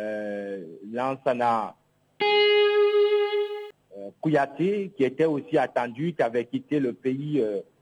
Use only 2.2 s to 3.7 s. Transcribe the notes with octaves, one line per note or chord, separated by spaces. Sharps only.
G#4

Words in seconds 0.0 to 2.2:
Lansana euh,